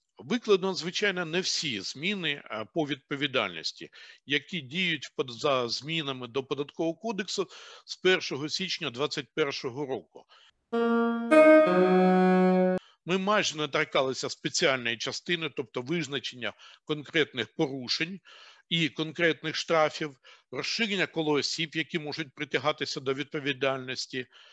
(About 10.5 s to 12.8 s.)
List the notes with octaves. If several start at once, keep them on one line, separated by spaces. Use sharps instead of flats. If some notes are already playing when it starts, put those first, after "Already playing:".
A#3
D#4
F#3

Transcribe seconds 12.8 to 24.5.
Ми майже не торкалися спеціальної частини, тобто визначення конкретних порушень і конкретних штрафів, розширення коло осіб, які можуть притягатися до відповідальності,